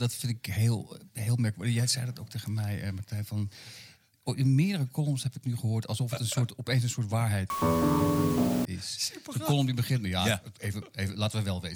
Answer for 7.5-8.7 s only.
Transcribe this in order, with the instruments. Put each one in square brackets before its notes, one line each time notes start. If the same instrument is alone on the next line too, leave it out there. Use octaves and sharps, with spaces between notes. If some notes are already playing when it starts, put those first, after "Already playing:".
Already playing: [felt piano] C#6
E2
D3
E2
E2
B1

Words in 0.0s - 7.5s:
Want dat vind ik heel, heel merkwaardig. Jij zei dat ook tegen mij, eh, Martijn. Van, in meerdere columns heb ik nu gehoord alsof het een soort, opeens een soort waarheid